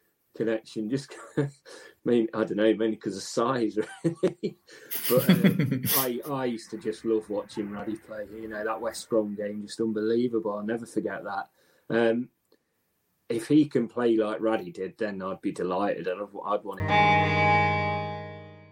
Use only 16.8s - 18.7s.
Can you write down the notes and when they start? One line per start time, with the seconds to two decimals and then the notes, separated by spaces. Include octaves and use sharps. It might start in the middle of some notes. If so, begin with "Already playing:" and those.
Already playing: G2 D#3
16.89 G#3
17.23 G#3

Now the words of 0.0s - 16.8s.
connection. Just, I mean, I don't know, mainly because of size, really. but um, I I used to just love watching Raddy play. You know that West Brom game, just unbelievable. I'll never forget that. Um, if he can play like Raddy did, then I'd be delighted, and I'd, I'd want